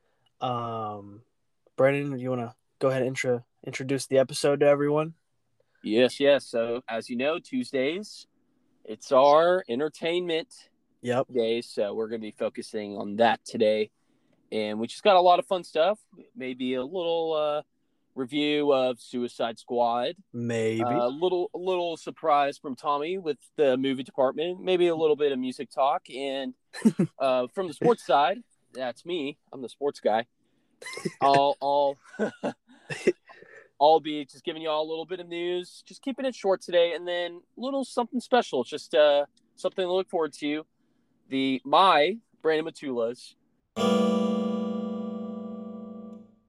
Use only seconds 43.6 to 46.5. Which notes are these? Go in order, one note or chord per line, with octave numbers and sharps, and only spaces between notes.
A2 G3 A#3 B3